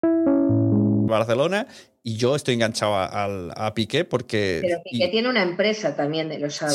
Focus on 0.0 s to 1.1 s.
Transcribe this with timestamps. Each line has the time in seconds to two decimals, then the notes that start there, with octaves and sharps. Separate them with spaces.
0.03 E4
0.27 C#4
0.49 A2
0.72 G#3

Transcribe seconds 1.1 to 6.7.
Barcelona, y yo estoy enganchado a, a Piqué porque. Pero Piqué tiene una empresa también, lo sabes.